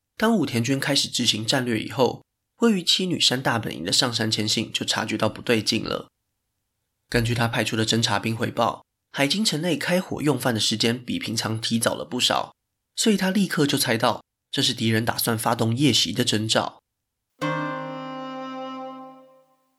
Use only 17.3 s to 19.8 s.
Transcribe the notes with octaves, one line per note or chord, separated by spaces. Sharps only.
D#3 C4 D4 C5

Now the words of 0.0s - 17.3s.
当武田军开始执行战略以后，位于七女山大本营的上杉谦信就察觉到不对劲了。根据他派出的侦察兵回报。海津城内开火用饭的时间比平常提早了不少，所以他立刻就猜到这是敌人打算发动夜袭的征兆。